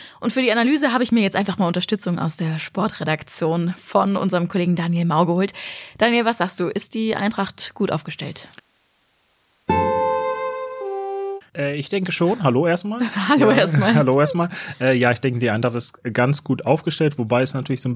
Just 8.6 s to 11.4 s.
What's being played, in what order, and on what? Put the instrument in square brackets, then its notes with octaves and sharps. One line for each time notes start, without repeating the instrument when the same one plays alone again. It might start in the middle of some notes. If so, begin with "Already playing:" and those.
[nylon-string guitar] A4 [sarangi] C5
[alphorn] G4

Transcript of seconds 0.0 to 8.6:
Und für die Analyse habe ich mir jetzt einfach mal Unterstützung aus der Sportredaktion von unserem Kollegen Daniel Mau geholt. Daniel, was sagst du? Ist die Eintracht gut aufgestellt?